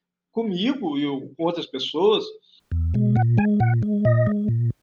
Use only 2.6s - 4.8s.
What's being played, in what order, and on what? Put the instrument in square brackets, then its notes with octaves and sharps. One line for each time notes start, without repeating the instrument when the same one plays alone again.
[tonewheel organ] E2
B2 G#3
A#2 F#5
G#3 G#5
A#2 F#5
G#3
A#2 D#5
G#3
A#2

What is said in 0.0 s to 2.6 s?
comigo e com outras pessoas,